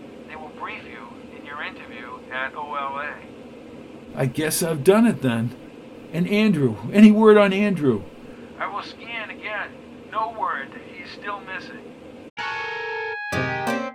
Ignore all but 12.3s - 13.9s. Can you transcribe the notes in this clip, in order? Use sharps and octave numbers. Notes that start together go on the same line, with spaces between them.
A4 A#4 G#5 C#6 F#6
F#2 A2 C3 D#3 G#3 D#4 G4
A#3 C4 C#4 C5 D5 G5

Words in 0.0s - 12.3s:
they will brief you in your interview at OLA. I guess I've done it then. And Andrew, any word on Andrew? I will scan again. No word. He's still missing.